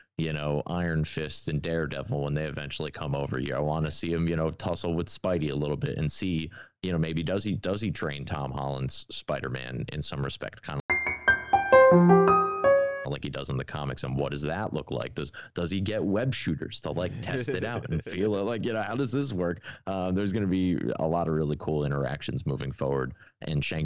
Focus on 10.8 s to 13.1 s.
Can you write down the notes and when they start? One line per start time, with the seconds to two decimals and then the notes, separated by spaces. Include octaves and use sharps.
10.90 C7
11.07 C#7
11.28 G6
11.53 G5
11.72 C5
11.91 F3
12.09 G4
12.28 D#6
12.64 C#5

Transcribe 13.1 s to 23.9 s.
of like he does in the comics, and what does that look like? Does does he get web shooters to like test it out and feel it? Like, you know, how does this work? Uh, there's going to be a lot of really cool interactions moving forward, and Shang